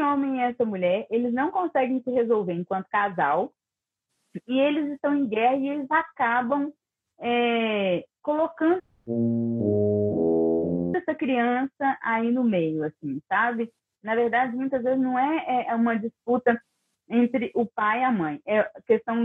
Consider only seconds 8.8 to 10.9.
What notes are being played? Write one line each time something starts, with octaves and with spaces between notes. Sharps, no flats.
A#2
G#2
E2
F2